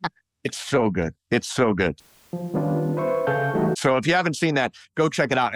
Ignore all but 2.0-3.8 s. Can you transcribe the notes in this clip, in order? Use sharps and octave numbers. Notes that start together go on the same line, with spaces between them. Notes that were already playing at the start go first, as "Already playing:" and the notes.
F3
D#3 G3 B3 C#4 D4 F4
B4 C5 E5 C#6
C#3 G#4 A4 F5 C#6 G6
E3 G3 A3 D#4 F#4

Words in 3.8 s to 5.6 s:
So if you haven't seen that, go check it out.